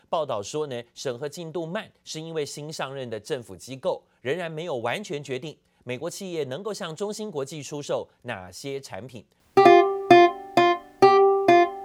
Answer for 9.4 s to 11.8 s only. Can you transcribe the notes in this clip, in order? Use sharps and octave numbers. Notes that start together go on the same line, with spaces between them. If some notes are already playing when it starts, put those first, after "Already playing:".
G4
F4
F4
F4
G4
F4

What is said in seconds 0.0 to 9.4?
报道说呢，审核进度慢，是因为新上任的政府机构仍然没有完全决定美国企业能够向中芯国际出售哪些产品。